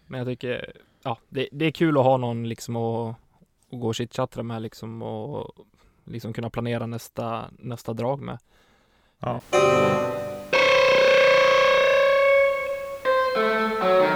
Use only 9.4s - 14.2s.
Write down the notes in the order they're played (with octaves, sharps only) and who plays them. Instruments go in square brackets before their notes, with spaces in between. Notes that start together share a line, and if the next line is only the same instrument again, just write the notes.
[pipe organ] G2 B2 D3 [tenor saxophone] C4 [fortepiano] F#4 G4 [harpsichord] D5 D#6
[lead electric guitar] C5 C#5
[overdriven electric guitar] C5
A3
F#3
D#3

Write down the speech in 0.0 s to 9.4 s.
Men jag tycker, ja, det, det är kul att ha någon liksom att, att gå och chitchatta med liksom och liksom kunna planera nästa, nästa drag med. Ja.